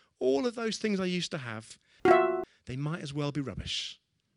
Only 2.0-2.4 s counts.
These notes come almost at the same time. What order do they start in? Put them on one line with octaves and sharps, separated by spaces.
F#4 F4 E5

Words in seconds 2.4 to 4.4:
they might as well be rubbish.